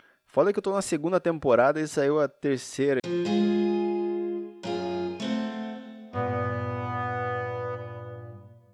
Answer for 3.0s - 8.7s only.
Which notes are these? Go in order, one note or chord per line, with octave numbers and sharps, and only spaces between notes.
F3
G#3 F4 G#4
F#2 F4 G#4
A3 C4 F#5
G2 A#2 B3